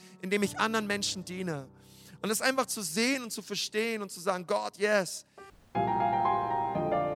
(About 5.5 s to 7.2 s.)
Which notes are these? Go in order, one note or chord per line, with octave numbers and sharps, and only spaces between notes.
C2 A#2 F3 F5 G#5
G5 A#5
F5 G#5
G5 A#5
G#5 C6
G5 A#5
F2 D3 F3 D#5 G5
D5 F5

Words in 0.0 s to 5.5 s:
indem ich anderen Menschen diene. Und es einfach zu sehen und zu verstehen und zu sagen, Gott, yes,